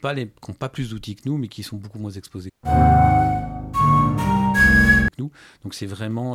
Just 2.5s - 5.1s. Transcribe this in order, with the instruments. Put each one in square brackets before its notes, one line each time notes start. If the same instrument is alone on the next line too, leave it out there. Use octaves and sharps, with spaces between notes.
[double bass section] D#2 G#2 C3 [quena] F#5
[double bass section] G#1
[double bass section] A#1 G#2 D3 [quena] C#6
[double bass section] C2 G3 [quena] A#5
[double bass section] F1 C2 [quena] G#6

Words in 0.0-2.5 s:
pas, pas plus d'outils que nous, mais qui sont beaucoup moins exposés